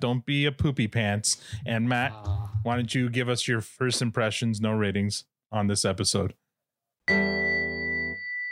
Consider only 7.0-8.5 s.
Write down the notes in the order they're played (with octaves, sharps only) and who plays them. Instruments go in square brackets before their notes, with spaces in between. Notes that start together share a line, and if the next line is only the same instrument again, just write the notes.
[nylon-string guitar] E2 G3 A4 [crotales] B6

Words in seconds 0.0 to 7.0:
Don't be a poopy pants. And Mat, ah. why don't you give us your first impressions, no ratings on this episode?